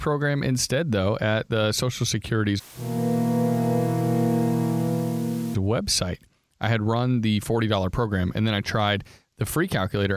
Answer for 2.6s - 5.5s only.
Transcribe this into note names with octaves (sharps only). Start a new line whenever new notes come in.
B2 E3 A#3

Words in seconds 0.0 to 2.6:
program instead, though, at the Social Security's